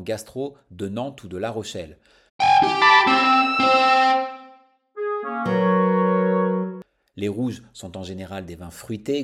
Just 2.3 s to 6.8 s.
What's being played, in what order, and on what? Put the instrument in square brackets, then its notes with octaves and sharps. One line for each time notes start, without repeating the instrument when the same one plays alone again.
[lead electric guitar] G5 G#5
G4
[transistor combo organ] A5 B5 D6
[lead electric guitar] C4 [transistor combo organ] E6
[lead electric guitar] C4 C5
[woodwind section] G#4
A#3 C#4
[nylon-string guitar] F#3 [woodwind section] A#4 B4 C#5